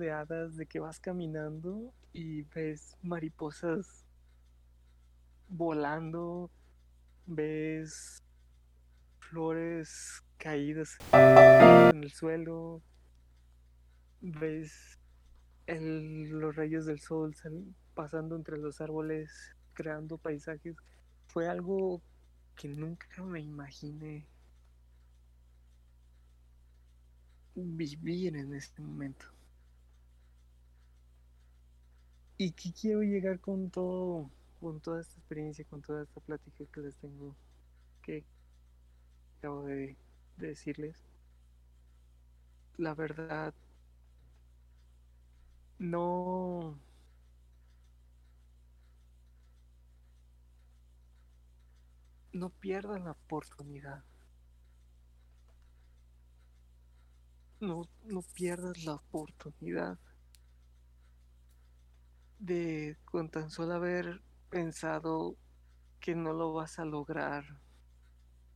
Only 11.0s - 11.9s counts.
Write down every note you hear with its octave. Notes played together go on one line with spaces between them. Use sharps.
C3 D5 E5
D5 E5
F3 A#3 D#5 F5